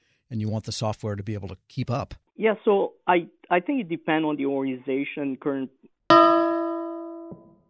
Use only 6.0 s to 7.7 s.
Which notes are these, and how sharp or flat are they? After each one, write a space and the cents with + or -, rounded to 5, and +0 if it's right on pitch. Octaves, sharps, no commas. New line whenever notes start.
E4 +20 D#5 -20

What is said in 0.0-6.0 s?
and you want the software to be able to keep up. Yeah, so I I think it depends on the organization current